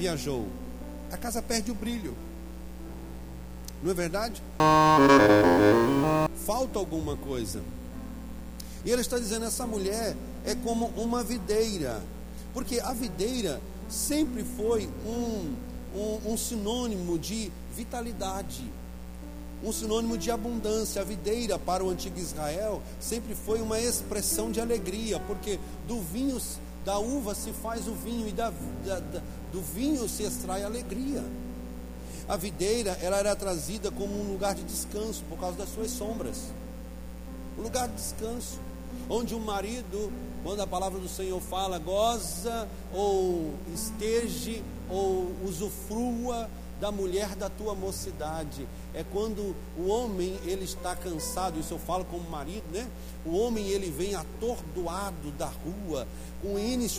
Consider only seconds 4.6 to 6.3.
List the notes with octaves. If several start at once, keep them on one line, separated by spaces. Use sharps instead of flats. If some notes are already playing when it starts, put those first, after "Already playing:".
Already playing: D#3
C#3
C#3
G#2
G#2
F2
G#2
A#2
C#3
D#3